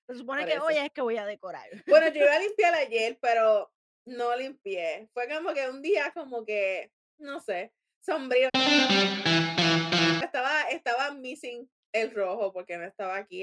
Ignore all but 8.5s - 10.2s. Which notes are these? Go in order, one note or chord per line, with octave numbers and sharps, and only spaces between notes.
C4
D4
C4
G3
E3
F3
E3
F3
E3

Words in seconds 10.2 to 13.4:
Estaba, estaba missing el rojo porque no estaba aquí.